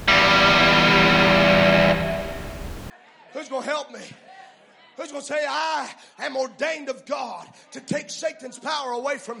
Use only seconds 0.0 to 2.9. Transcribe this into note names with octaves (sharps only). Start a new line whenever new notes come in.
E2 G3